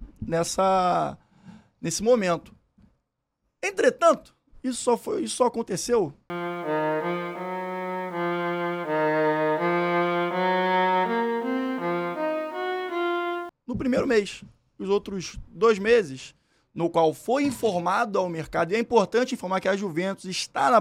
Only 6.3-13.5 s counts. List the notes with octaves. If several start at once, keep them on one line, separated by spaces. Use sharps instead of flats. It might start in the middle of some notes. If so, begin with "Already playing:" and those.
Already playing: F3
D#3
F3
F#3
F3
D#3
F3
F#3
A#3
C4
F3
D#4
F#4
F4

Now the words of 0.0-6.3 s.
nessa, nesse momento. Entretanto, isso só, foi, isso só aconteceu